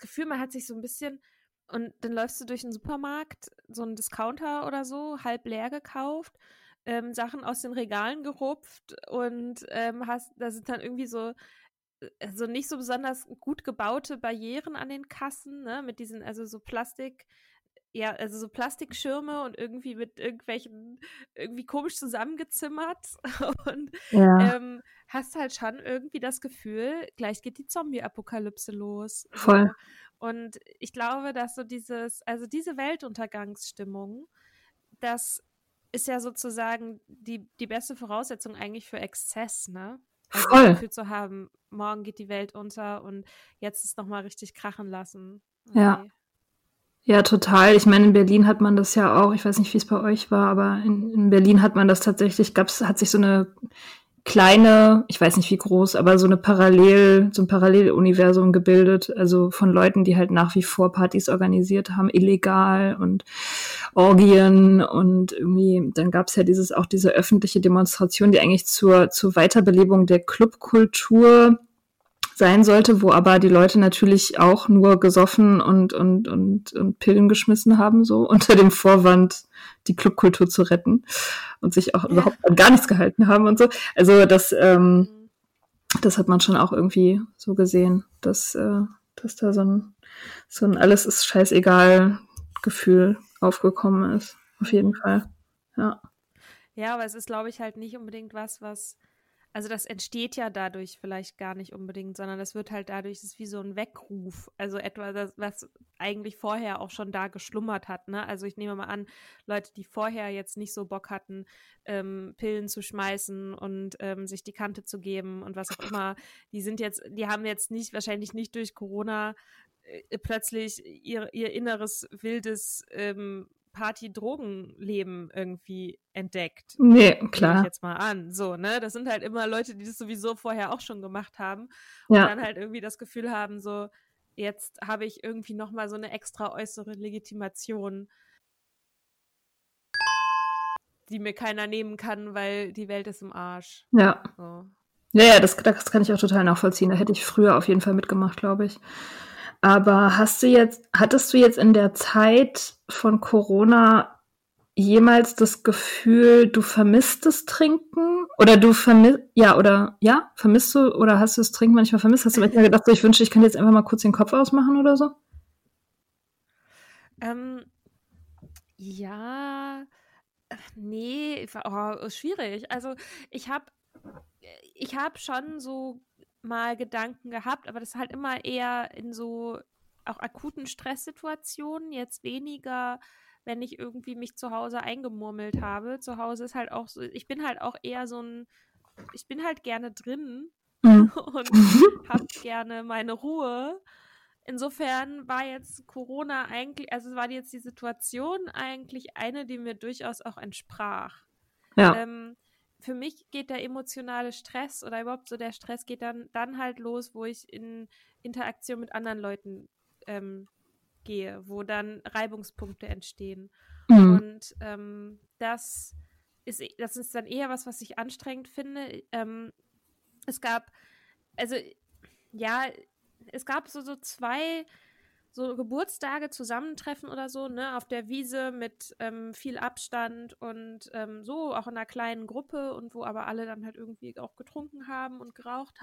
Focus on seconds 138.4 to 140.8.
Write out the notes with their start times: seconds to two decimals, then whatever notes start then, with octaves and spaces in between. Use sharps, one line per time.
139.94 G#6
140.01 A5
140.07 C6